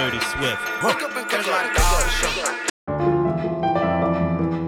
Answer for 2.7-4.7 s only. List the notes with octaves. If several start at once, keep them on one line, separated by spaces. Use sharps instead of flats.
D2 D4
F4
F3
F4
E2 E5
F3
E3 G5
D5
F2 E5
E3 D5
E2
E3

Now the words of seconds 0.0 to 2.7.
Dirty Swift. Wake up and cook my dog for.